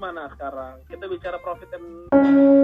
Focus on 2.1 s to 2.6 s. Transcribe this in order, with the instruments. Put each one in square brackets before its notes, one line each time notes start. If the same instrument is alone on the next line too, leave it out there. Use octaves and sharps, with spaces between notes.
[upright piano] C#4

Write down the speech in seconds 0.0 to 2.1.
mana sekarang? Kita bicara profit dan